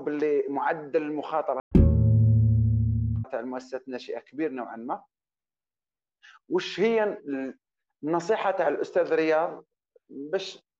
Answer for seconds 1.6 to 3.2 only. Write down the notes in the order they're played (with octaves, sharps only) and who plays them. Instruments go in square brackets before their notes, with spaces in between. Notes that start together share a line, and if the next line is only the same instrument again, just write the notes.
[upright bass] D#2 A2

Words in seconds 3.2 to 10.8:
تاع المؤسسات الناشئة كبير نوعا ما. وش هي النصيحة تاع الأستاذ رياض باش